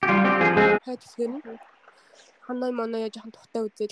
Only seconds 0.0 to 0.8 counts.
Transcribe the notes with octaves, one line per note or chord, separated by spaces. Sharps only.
G4
G3 F4
C4 G4
F3 G#4
G#3 C4 G#4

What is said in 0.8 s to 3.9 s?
Хойд хэсгээр нь. Ханаа моноо яа жохон тухтай үзээ.